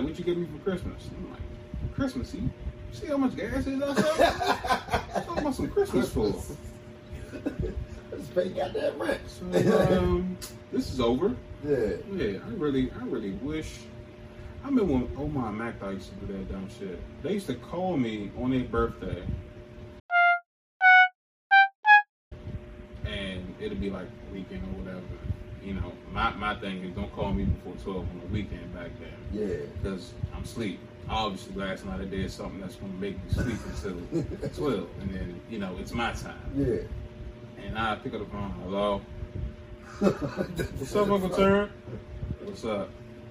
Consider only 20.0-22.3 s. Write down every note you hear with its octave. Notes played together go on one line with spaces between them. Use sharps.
F5
F#5
G5
G#5